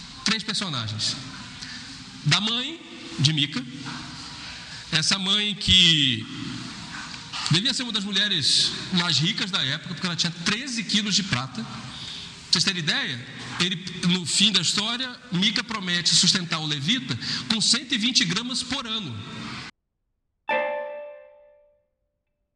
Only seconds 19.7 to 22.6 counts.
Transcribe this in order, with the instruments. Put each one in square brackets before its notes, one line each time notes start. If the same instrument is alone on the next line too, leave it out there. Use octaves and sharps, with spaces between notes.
[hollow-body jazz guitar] C5 D5 A5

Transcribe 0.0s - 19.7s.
três personagens. Da mãe de Mica, essa mãe que devia ser uma das mulheres mais ricas da época, porque ela tinha 13 quilos de prata. Vocês terem ideia? Ele, no fim da história, Mica promete sustentar o levita com 120 gramas por ano.